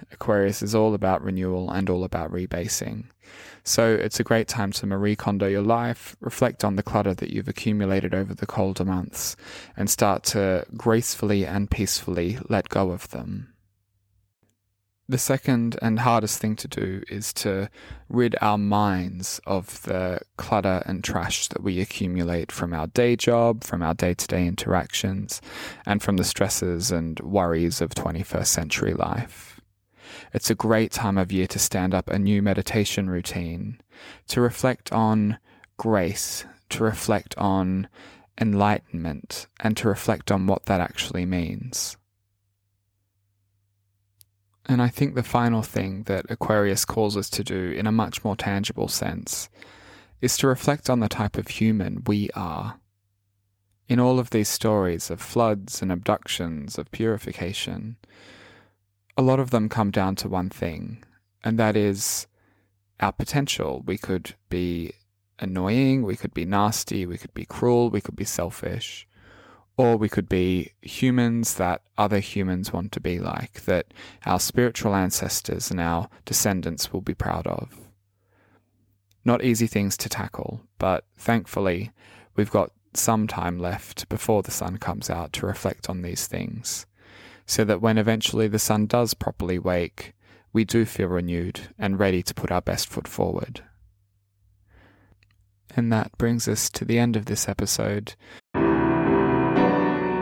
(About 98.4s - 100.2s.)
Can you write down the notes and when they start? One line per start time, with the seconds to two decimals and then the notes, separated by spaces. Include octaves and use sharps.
98.54 D2 C3 E3
99.05 D2 C3 E3
99.56 F#3 B3 D4 F#4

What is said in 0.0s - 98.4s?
Aquarius is all about renewal and all about rebasing. So it's a great time to Marie Kondo your life, reflect on the clutter that you've accumulated over the colder months, and start to gracefully and peacefully let go of them. The second and hardest thing to do is to rid our minds of the clutter and trash that we accumulate from our day job, from our day to day interactions, and from the stresses and worries of 21st century life. It's a great time of year to stand up a new meditation routine, to reflect on grace, to reflect on enlightenment, and to reflect on what that actually means. And I think the final thing that Aquarius calls us to do in a much more tangible sense is to reflect on the type of human we are. In all of these stories of floods and abductions, of purification, a lot of them come down to one thing, and that is our potential. We could be annoying, we could be nasty, we could be cruel, we could be selfish. Or we could be humans that other humans want to be like, that our spiritual ancestors and our descendants will be proud of. Not easy things to tackle, but thankfully, we've got some time left before the sun comes out to reflect on these things, so that when eventually the sun does properly wake, we do feel renewed and ready to put our best foot forward. And that brings us to the end of this episode.